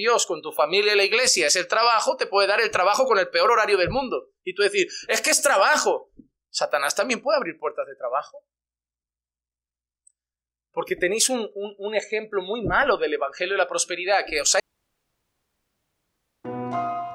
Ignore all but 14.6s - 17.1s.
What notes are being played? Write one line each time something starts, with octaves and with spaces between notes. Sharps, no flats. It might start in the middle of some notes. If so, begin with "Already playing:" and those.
B2 B3
F5 C6 D#6